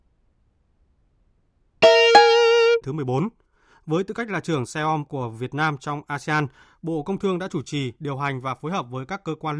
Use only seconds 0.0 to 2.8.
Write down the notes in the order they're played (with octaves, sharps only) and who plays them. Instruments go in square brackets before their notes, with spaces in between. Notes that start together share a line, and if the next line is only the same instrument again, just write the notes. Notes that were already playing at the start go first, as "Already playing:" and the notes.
[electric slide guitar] A#4 [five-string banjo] E5
[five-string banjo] G#5